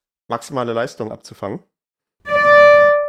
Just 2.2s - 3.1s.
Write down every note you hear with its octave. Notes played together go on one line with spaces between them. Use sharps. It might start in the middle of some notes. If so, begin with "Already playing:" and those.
D5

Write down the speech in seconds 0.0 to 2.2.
maximale Leistung abzufangen.